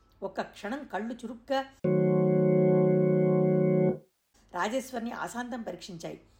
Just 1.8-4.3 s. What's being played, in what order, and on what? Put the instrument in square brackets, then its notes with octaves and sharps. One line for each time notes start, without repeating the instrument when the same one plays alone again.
[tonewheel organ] D#3 F#3 A3 F#4 C5 C#5